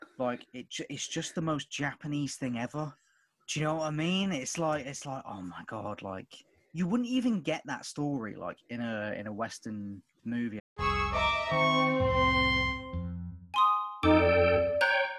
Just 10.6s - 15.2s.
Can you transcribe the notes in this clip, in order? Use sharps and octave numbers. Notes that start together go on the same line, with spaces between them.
F1 C2 G#4 C#6 E6
D#5 E5 A#5 D6
D#3 C4 C#6
C2 F2 A2 C6
F2
G#5 C6 D#6
F2 D#4 A4 G5 D6
D5
C#5 G5 A#5 F#6 G6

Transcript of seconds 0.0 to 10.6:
like it, it's just the most Japanese thing ever. Do you know what I mean? It's like it's like oh my god, like you wouldn't even get that story like in a in a Western movie.